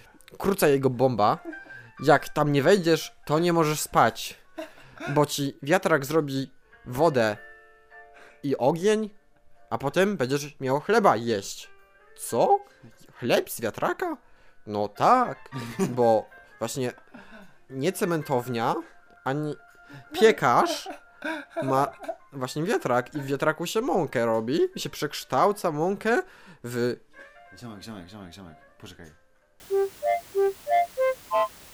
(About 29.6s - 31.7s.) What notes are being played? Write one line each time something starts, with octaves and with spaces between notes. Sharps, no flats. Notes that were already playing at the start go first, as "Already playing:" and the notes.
G4
D5 F5
G4
D5 F5
C5
E5 A5 C6